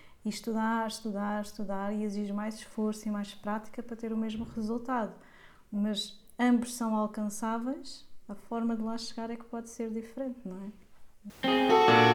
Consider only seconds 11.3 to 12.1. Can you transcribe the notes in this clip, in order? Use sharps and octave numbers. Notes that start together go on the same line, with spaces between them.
C4 G#4
F#4 A4
A#2 D4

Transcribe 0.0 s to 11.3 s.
e estudar, estudar, estudar e exige mais esforço e mais prática para ter o mesmo resultado. Mas ambos são alcançáveis, a forma de lá chegar é que pode ser diferente, não é?